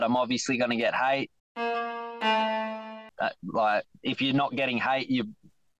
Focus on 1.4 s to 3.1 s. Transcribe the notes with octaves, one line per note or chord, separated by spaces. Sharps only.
A#3
A3